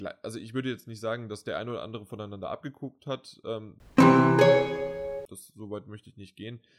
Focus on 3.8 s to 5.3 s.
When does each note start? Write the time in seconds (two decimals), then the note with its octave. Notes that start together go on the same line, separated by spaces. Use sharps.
3.98 C3 E3 C4
4.39 G#4 C#5